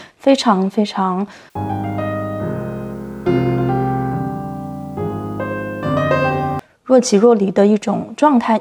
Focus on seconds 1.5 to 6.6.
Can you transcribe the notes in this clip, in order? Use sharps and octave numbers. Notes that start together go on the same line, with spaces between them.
G#1 G#2 G3 G#5
G5
F5
D#5
C2 C3 F3 G#3
C2 C3 F3 G#3 F4
F4
G4
F2 D3 G3
G#1 G#2 F3 G#3 G#4
C5
G1 F2 D3 D5
D#5
C5
G4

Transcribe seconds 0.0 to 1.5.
非常非常